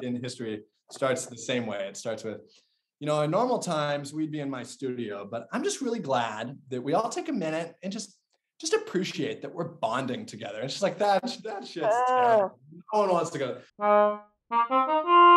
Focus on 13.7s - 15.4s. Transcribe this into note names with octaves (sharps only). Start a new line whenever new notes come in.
G#3
A#3
C4
D#4
F4